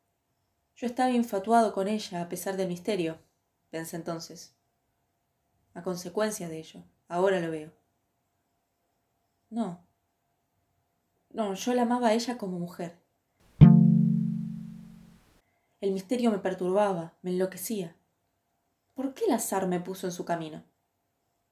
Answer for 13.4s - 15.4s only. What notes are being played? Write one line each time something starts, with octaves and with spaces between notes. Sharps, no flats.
D3 F3 A3